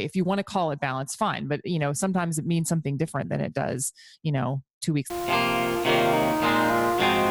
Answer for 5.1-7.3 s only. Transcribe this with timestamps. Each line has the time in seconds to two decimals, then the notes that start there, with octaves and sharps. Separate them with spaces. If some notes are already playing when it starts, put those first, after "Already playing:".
Already playing: F4
5.28 C3 F3 A#3
5.85 C3 D#3 F#3 A#3 F4
6.13 D#4
6.42 A#2 F3 G#3 C4
6.70 F4
6.99 G#2 F3 C4 D#4 F#4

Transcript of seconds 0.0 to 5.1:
if you want to call it balance, fine. But you know, sometimes it means something different than it does, you know, two weeks